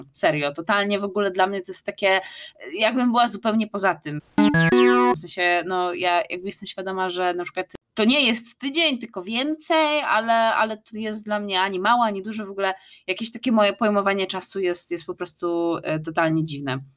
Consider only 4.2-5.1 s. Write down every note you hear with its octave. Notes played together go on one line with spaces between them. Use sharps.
G#3 D4
E3 G#6
B3 F#4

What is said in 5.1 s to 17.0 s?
W sensie, no ja jakby jestem świadoma, że na przykład to nie jest tydzień, tylko więcej, ale, ale to jest dla mnie ani mało, ani dużo. W ogóle jakieś takie moje pojmowanie czasu jest, jest po prostu e, totalnie dziwne.